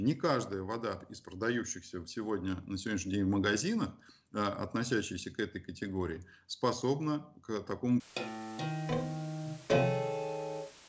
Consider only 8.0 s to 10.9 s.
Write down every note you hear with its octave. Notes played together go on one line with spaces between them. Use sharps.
A2
D#3
B3 C5
C3 D#3 F3 G#3 G#4 A4 C#5